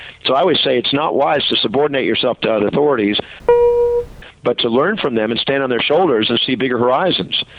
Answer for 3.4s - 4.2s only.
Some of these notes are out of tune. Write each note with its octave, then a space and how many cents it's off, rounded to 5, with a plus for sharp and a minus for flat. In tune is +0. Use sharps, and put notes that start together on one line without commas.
A#4 +45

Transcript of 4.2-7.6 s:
but to learn from them and stand on their shoulders and see bigger horizons,